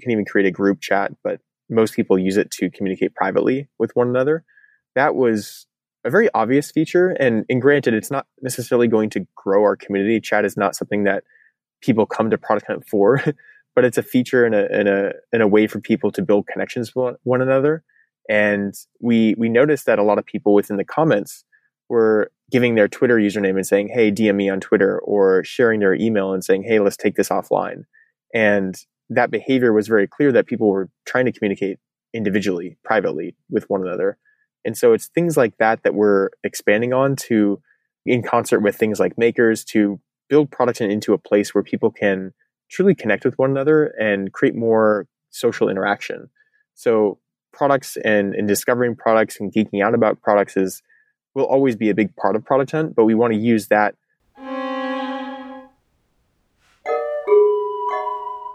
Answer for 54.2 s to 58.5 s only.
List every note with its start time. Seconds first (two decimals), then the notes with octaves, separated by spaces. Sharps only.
54.41 C4 C#4 G#5
56.86 A#4 D5 D#5 F#5
57.27 G4 G#4 B5
57.89 D#5 F#5 C#6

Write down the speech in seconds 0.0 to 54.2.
can even create a group chat, but most people use it to communicate privately with one another. That was a very obvious feature. And, and granted, it's not necessarily going to grow our community. Chat is not something that people come to Product Hunt for, but it's a feature and a, and a, and a way for people to build connections with one another. And we, we noticed that a lot of people within the comments were giving their Twitter username and saying, Hey, DM me on Twitter or sharing their email and saying, Hey, let's take this offline. And that behavior was very clear that people were trying to communicate individually, privately with one another. And so it's things like that that we're expanding on to, in concert with things like makers, to build product into a place where people can truly connect with one another and create more social interaction. So products and, and discovering products and geeking out about products is will always be a big part of product hunt, but we want to use that